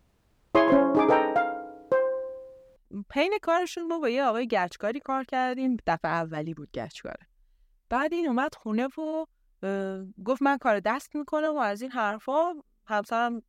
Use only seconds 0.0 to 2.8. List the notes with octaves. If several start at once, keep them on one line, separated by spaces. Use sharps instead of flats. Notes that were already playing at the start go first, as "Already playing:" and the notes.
E4 G#4 C#5 C6 D#6
C#4 C5 C6
D#4 G#4 D6
A4 B4 D#5 G5 A#5
F5
C5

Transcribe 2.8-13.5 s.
پین کارشون ما با یه آقای گچکاری کار کردیم. دفعه اولی بود گچکاره. بعد این اومد خونه و گفت من کار دست می‌کنم و از این حرفا همسرم